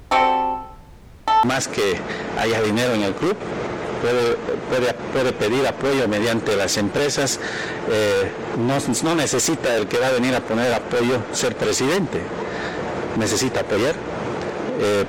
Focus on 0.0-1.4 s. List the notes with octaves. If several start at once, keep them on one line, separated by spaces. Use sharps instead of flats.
G3 C4 F#4 A4
A4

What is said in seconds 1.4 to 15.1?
más que haya dinero en el club, puede, puede, pedir apoyo mediante las empresas. no, no, necesita el que va a venir a poner apoyo ser presidente, necesita apoyar. Eh,